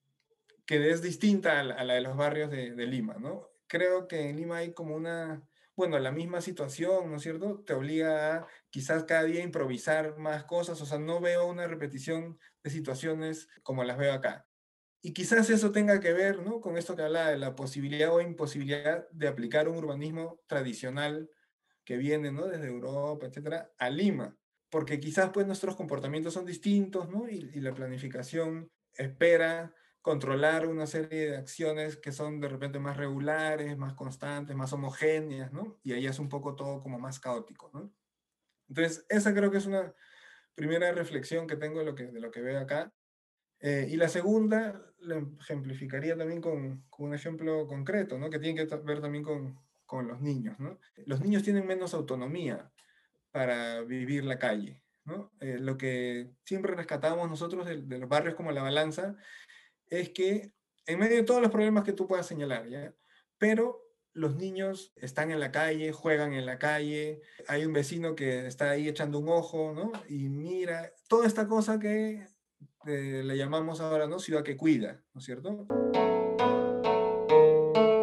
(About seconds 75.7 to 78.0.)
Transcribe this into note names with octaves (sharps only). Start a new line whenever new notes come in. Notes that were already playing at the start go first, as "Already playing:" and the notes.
Already playing: A2 B3 C#4
F#3 A3
A2 B3
F#3 A3
D#3
A3